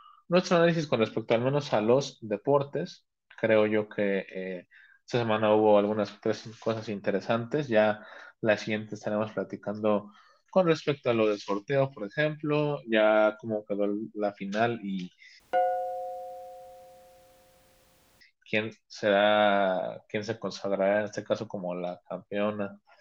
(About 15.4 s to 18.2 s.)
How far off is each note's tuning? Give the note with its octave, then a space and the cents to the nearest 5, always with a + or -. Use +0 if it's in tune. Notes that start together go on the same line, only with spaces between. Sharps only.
C5 +0 F#5 -35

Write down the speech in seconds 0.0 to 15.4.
nuestro análisis con respecto al menos a los deportes. Creo yo que eh, esta semana hubo algunas tres cosas interesantes. Ya la siguiente estaremos platicando con respecto a lo del sorteo, por ejemplo, ya cómo quedó la final y